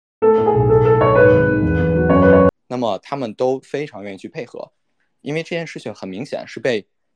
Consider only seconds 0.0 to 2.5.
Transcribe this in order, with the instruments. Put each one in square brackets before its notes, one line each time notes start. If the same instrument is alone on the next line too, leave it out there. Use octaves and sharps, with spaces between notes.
[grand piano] A3 [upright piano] A4
[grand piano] A2
[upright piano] G#4
[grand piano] B1
[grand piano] B1 [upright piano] A4
[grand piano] A2 [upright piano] A4
[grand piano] B1 [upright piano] C#5
[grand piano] G#2 [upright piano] B4
[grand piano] G#1
D#3
E2
E2
F#3
[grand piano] F#2 [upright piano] C#5
[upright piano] B4
C#5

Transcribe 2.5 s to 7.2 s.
那么他们都非常愿意去配合，因为这件事情很明显是被